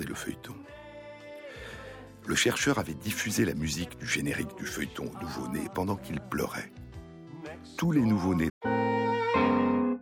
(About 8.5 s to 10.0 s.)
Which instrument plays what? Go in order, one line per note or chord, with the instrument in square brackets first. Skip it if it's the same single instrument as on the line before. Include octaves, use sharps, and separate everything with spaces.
[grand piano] A2 C4 F#6 [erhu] A#4
[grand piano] F#1 G#3 D#7 [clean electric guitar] B3 G#4 C5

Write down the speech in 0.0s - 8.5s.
le feuilleton. Le chercheur avait diffusé la musique du générique du feuilleton aux nouveau-nés pendant qu'ils pleuraient. Tous les nouveau-nés